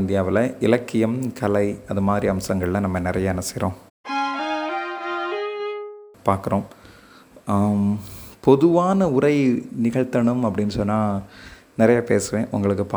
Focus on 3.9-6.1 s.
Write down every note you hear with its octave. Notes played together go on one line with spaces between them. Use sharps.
C#4 G#5 C6
D#4 F5 G#5
F4 D#5 G5
F4 D#5 G5
G#4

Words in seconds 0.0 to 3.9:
இந்தியாவில் இலக்கியம் கலை அது மாதிரி அம்சங்களில் நம்ம நிறைய என்ன செய்கிறோம்